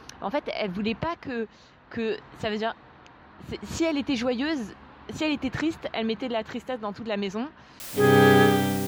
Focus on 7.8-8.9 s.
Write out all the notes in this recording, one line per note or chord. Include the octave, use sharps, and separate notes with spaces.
G2 C3 G4 G#4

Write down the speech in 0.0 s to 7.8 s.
en fait, elle voulait pas que que ça veut dire si elle était joyeuse, si elle était triste, elle mettait de la tristesse dans toute la maison.